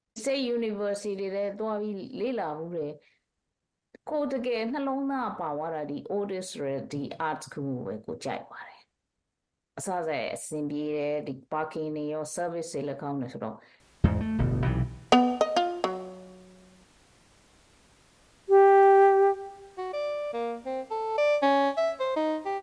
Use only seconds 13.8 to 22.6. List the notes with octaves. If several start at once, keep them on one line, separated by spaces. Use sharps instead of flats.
E2 G#2
A3
D1 G1 B2
B1 C3 E3
B3
D#5
F4
F#3
G4
F#4
D5
A#3
C4
A4
D5
C#4
E5
C5
D#4
G4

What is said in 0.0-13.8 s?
state university တွေလည်းသွားပြီးလေ့လာမှုတွေ ကိုတကယ်နှလုံးသားပါသွားတာဒီ oldest ဆိုတဲ့ဒီ art school ကိုပဲကိုကြိုက်ပါတယ် အစစအဆင်ပြေတယ်ဒီ parking တွေရော service တွေလည်းကောင်းတယ်ဆိုတော့